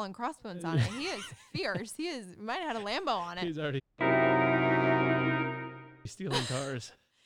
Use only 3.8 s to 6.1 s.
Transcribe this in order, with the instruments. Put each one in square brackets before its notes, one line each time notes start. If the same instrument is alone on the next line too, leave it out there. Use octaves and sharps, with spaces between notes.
[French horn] F#2 [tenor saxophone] C3 [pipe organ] D#4 A#4 [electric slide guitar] E4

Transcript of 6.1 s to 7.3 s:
stealing cars.